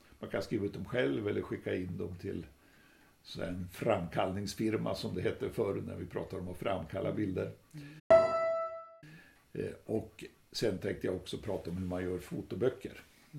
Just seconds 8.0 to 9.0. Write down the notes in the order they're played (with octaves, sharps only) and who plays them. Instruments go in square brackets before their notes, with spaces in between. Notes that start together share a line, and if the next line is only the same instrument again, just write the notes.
[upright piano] E5